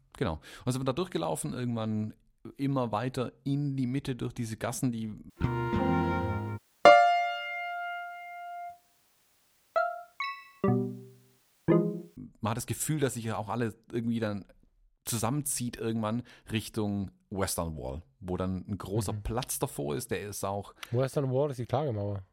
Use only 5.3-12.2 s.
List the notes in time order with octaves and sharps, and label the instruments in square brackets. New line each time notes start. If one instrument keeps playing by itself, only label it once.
[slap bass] D2 B2 [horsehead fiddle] F4 A#4
[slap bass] F2 G#3 A#3 [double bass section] E3 C4
[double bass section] G#2
[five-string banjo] D5 [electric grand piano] F5
[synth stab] E5 F5
C#6 B6 E7
B2 G3
E3 F3 G#3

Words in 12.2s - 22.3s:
man hat das Gefühl, dass sich ja auch alle irgendwie dann zusammenzieht irgendwann Richtung Western Wall, wo dann ein großer mhm. Platz davor ist, der ist auch. Western Wall ist die Klagemauer.